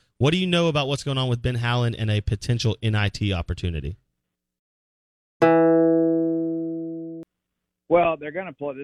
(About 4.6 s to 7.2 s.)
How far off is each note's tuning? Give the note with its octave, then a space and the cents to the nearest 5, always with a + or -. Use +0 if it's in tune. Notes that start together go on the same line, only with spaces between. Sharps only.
E3 -5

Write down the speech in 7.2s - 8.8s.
Well, they're going to play.